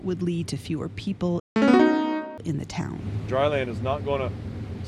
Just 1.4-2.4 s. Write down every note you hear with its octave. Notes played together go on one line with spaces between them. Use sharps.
A3
C#4
B3
F#4
D#4